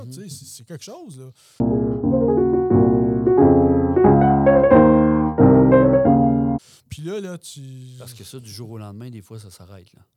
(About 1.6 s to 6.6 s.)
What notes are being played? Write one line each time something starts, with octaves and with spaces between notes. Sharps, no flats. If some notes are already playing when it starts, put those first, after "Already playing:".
Already playing: C2 A#2
G#4
D#2 C#3
C5
A#4
G#4
F#4
F#4
C2 A#2 F#4
F#4
F2 C#3 G#4
F#4
C#2 C#3 G#4
F#5
F5
C#5
C5
C#5
D#2 D#3 C5
C2 C3 D#3 A#4
A#4
C5
C#5
C#5
D#2 C#3 F5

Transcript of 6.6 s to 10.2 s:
Puis là, là, tu... Parce que ça, du jour au lendemain, des fois, ça s'arrête, là.